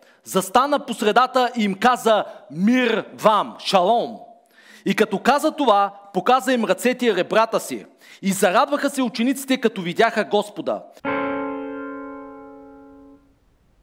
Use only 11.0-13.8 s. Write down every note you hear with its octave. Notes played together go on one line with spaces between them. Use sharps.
C#4 A4 C5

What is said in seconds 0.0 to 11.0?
застана по средата и им каза мир вам, шалом. И като каза това, показа им ръцете и ребрата си. И зарадваха се учениците, като видяха Господа.